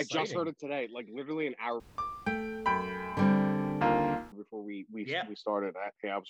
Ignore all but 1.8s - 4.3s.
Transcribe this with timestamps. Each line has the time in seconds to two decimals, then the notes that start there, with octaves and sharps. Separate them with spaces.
1.98 D6
2.26 A3 G5
2.66 F#2 G5 B5
3.17 D3 G3 C4
3.81 D#2 A#3 F4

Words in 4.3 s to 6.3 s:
before we we, Yeah. we started. I, yeah, I was